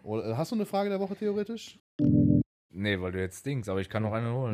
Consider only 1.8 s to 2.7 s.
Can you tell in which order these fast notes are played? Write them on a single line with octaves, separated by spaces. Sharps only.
D3 B2 E2 G#2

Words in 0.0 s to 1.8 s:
Oder, äh, hast du eine Frage der Woche theoretisch?